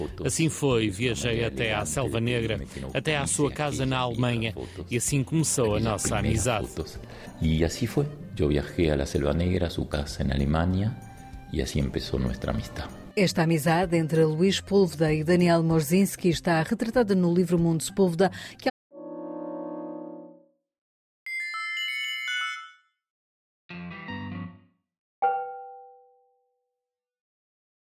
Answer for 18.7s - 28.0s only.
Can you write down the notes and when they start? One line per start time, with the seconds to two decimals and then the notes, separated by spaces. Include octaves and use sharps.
18.94 F3 B3 D4 D#4 F4 C#5
21.26 C7
21.40 A6
21.54 E6
21.77 F#7
21.88 C#7
22.04 F#7
22.28 F#6
22.41 E6
23.70 F2 F3
23.90 E3 G3
24.08 D2 G2 B3 A#5
24.32 F3 C#4
25.22 B4 G5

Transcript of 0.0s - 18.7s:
Assim foi, viajei até à Selva Negra, até à sua casa na Alemanha, e assim começou a nossa amizade. E assim foi. Eu viajei à Selva Negra, a sua casa na Alemanha, e assim começou nossa amistade. Esta amizade entre Luís Púlveda e Daniel Morzinski está retratada no livro Mundo Sepúlveda, que